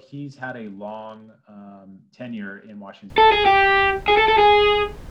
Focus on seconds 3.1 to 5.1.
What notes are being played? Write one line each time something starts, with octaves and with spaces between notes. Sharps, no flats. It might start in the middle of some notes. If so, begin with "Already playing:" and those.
A4
G#4
G4
G#4
A4
A4
G#4